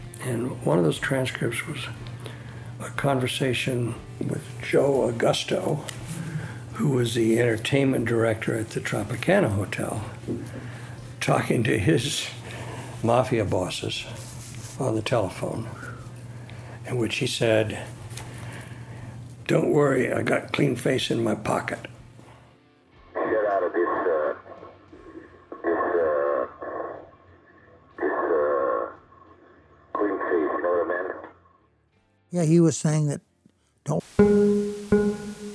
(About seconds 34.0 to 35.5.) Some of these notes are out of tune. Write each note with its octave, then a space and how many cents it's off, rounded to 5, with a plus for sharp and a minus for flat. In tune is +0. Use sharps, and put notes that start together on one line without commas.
G#3 -20
G#3 -5